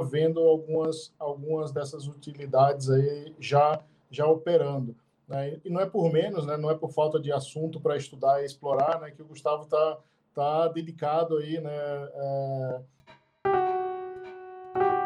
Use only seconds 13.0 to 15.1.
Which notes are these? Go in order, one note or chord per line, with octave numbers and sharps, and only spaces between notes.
G4
F#4
F#4
G4
F#4